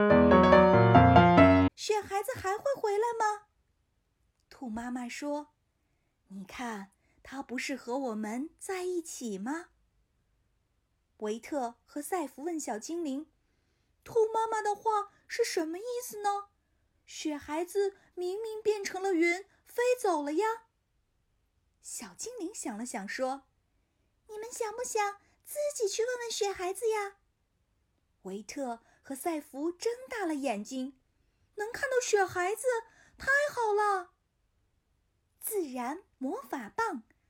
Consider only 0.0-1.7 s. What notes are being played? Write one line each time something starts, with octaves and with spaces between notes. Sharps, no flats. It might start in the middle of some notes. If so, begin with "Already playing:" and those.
Already playing: G#3
E2 D5
F#3 C#5
C#5
F#3 D5
A#2
F2 F5
F3 F5
F#2 E5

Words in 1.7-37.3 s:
雪孩子还会回来吗？兔妈妈说：“你看，他不是和我们在一起吗？”维特和赛弗问小精灵：“兔妈妈的话是什么意思呢？雪孩子明明变成了云，飞走了呀。”小精灵想了想说：“你们想不想自己去问问雪孩子呀？”维特和赛弗睁大了眼睛。能看到雪孩子，太好了！自然魔法棒，